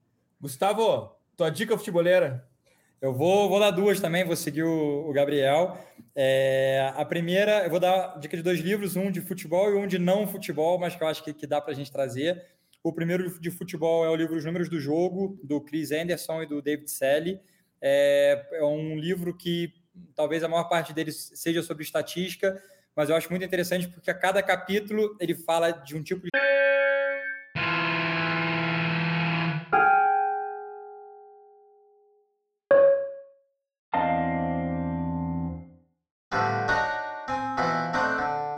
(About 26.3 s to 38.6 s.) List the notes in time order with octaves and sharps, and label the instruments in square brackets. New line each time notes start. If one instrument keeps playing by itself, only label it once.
[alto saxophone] C#4 [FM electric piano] G6 A6 C#7
[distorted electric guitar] E3 F4
[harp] G#4 F#5 G5 F6
[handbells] C#5
[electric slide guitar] E2 C4 D4 D#5 F5 A5
[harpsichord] A2 D3 F3 G3 B3
D4 D#4 F#4 C#5 D#5 A#5
C4 G#5
B2 E3 F3 E4
A3 C4 D4 D#4 C5 F#5
D3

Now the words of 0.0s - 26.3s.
Gustavo, tua dica futeboleira? Eu vou, vou dar duas também, vou seguir o, o Gabriel. É, a primeira, eu vou dar dica de dois livros, um de futebol e um de não futebol, mas que eu acho que, que dá para a gente trazer. O primeiro de futebol é o livro Os Números do Jogo, do Chris Anderson e do David Selle. É, é um livro que talvez a maior parte dele seja sobre estatística, mas eu acho muito interessante porque a cada capítulo ele fala de um tipo de